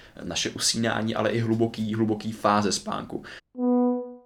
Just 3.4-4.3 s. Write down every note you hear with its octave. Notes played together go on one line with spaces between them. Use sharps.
B3